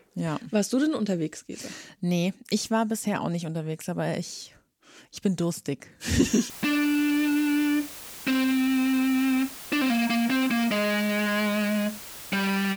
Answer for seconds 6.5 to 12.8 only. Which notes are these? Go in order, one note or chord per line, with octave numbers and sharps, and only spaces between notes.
D4
C4
D4
C4
A#3
A#3
C4
A#3
G#3
G3